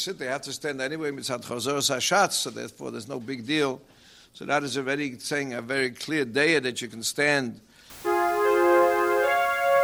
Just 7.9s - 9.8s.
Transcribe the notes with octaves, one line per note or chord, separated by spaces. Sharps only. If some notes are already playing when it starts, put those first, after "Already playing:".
F4 G#4
G#4 C5
C#5 F5